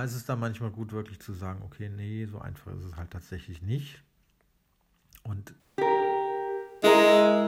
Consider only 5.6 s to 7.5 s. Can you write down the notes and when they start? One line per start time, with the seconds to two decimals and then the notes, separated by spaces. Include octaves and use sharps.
5.78 G4 A#4
6.83 G#3 E4 A#4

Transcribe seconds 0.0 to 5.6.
ist es dann manchmal gut, wirklich zu sagen, okay, nee, so einfach ist es halt tatsächlich nicht. Und